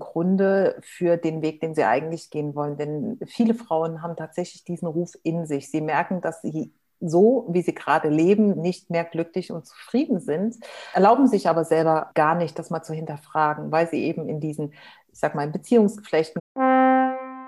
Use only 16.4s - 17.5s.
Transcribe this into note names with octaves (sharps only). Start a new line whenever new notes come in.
C4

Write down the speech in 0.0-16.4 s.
Grunde für den Weg, den sie eigentlich gehen wollen denn viele Frauen haben tatsächlich diesen Ruf in sich. Sie merken, dass sie so, wie sie gerade leben, nicht mehr glücklich und zufrieden sind, erlauben sich aber selber gar nicht, das mal zu hinterfragen, weil sie eben in diesen, ich sag mal, in Beziehungsgeflechten